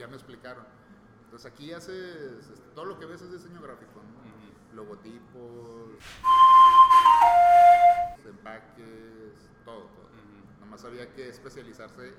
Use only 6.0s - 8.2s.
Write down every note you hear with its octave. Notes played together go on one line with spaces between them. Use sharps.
C6
C6
A#5
F5